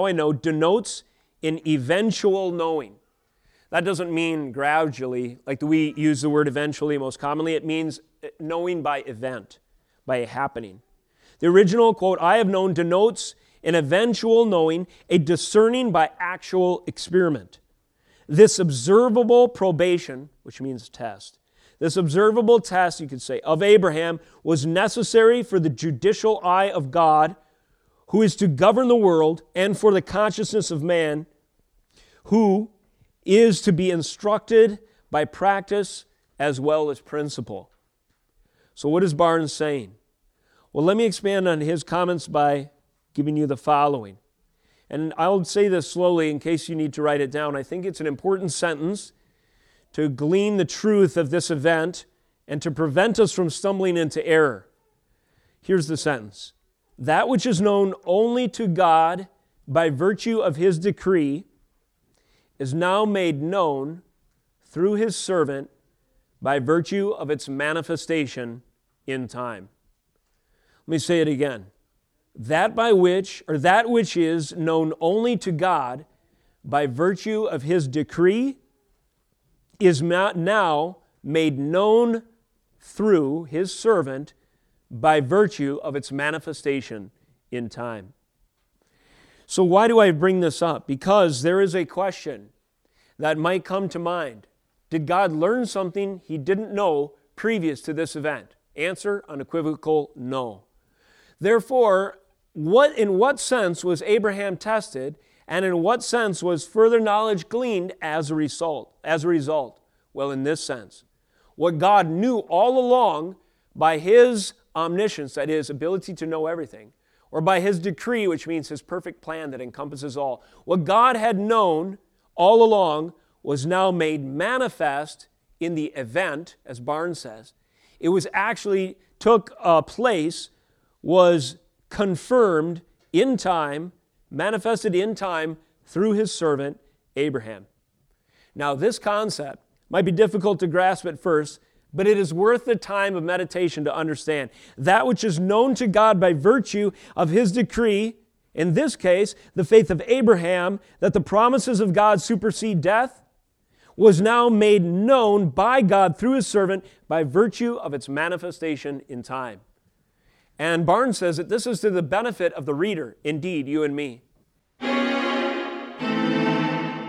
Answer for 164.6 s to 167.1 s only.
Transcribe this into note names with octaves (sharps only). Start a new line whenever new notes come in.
B3 C#4 F4 G4 G#4 D#5
D#3 E3 A3 B3 C4 A4